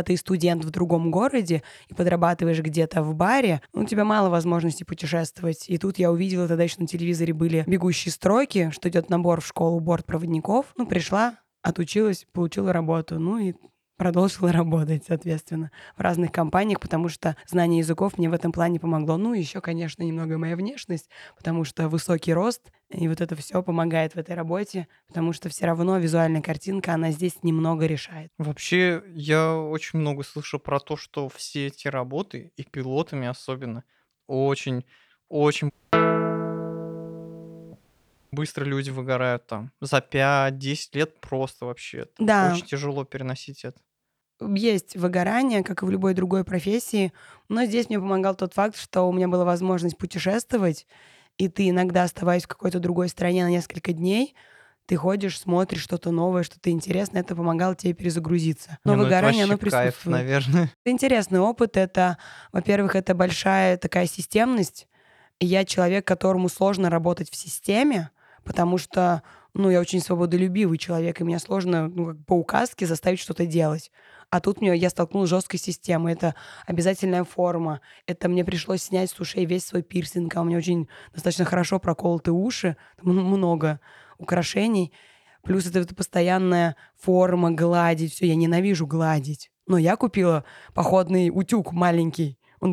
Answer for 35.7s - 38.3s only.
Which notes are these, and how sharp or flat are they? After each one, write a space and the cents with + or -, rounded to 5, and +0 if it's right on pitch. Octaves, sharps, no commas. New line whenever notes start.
E3 -5 A3 -20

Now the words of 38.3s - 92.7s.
быстро люди выгорают там. За 5-10 лет просто вообще. Да. Очень тяжело переносить это есть выгорание, как и в любой другой профессии, но здесь мне помогал тот факт, что у меня была возможность путешествовать, и ты иногда, оставаясь в какой-то другой стране на несколько дней, ты ходишь, смотришь что-то новое, что-то интересное, это помогало тебе перезагрузиться. Но Не, ну выгорание, оно присутствует. Кайф, наверное. Интересный опыт. Это, во-первых, это большая такая системность. Я человек, которому сложно работать в системе, потому что, ну, я очень свободолюбивый человек, и мне сложно, ну, как по указке заставить что-то делать. А тут мне, я столкнулась с жесткой системой. Это обязательная форма. Это мне пришлось снять с ушей весь свой пирсинг. А у меня очень достаточно хорошо проколоты уши. Много украшений. Плюс это, это постоянная форма, гладить. Все, я ненавижу гладить. Но я купила походный утюг маленький. Он